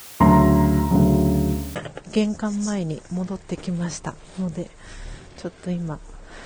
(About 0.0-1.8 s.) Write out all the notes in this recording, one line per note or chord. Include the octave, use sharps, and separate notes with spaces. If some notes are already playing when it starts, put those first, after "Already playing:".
D2 C#3 F#3 A#5 C6
D2 C#3 F#3